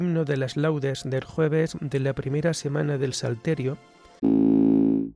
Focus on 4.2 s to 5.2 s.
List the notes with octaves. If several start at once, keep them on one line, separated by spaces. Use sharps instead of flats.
A1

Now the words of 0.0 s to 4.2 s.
himno de las laudes del jueves de la primera semana del Salterio